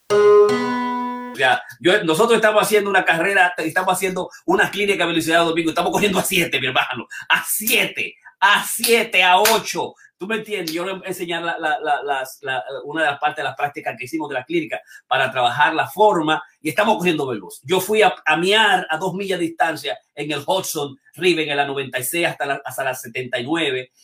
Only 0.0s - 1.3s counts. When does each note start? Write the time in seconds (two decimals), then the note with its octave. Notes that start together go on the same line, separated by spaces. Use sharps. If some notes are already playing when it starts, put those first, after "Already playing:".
0.10 G#3
0.49 B3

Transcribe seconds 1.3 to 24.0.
sea, yo, nosotros estamos haciendo una carrera, estamos haciendo una clínica de velocidad domingo, estamos corriendo a 7, mi hermano, a 7, a 7, a 8. ¿Tú me entiendes? Yo le voy a enseñar la, la, la, una de las partes de las prácticas que hicimos de la clínica para trabajar la forma y estamos corriendo veloz. Yo fui a, a miar a dos millas de distancia en el Hudson River en la 96 hasta la, hasta la 79